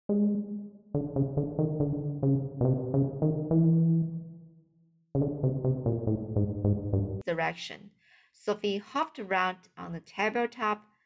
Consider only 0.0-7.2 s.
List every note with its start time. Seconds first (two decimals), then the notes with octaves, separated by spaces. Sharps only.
0.09 G#3
0.94 D3
1.16 C#3
1.37 D3
1.59 D#3
1.80 D3
2.23 C#3
2.61 B2
2.65 C3
2.94 C#3
3.22 D#3
3.51 E3
5.15 C#3
5.21 D3
5.43 C3
5.65 C3
5.86 A#2
6.07 A2
6.36 G#2
6.64 G#2
6.93 G2